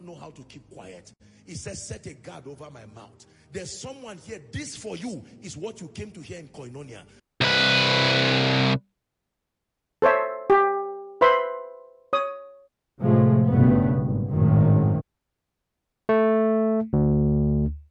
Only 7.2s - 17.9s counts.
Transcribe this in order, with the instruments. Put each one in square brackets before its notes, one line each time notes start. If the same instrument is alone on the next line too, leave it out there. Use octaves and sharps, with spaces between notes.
[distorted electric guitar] C2 B4
[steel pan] A4 C5 C#5 E5
G4
B4 C5 E5 B5 C6
C#5 D#6
[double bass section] A2 C3 F3 G#3 A3
F#1 G2 B2 A3 B3
G#1
G#1 F#2 A2 D#3
[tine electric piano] A3
D2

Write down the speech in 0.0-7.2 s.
know how to keep quiet. He says, set a guard over my mouth. There's someone here, this for you is what you came to hear in Koinonia.